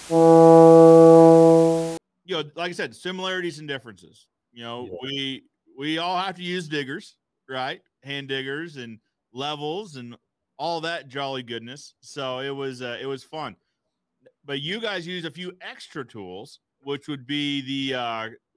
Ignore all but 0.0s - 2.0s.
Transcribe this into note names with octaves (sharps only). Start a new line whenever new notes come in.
E3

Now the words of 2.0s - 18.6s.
you know, like I said, similarities and differences. You know, Yeah. we we all have to use diggers, right? Hand diggers and levels and all that jolly goodness. So it was uh, it was fun. But you guys use a few extra tools, which would be the uh,